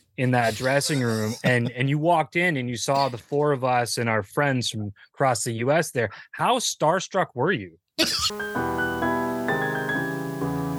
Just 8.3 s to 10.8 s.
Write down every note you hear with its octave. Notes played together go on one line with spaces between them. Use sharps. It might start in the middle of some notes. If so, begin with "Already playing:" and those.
Already playing: G#3
G6
E2 B2 G3 B3 E4 F#6
F#6
B2 G3 B3 E4 G#6
C3 D#3 G#3 C4 A6
G#6
G6
G#6
C#3 E3 G3
E2 C#3 E3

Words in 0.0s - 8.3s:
in that dressing room and and you walked in and you saw the four of us and our friends from across the US there, how starstruck were you?